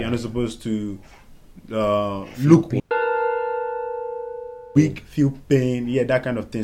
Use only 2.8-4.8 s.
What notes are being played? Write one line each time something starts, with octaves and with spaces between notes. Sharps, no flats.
A#4 B4 A5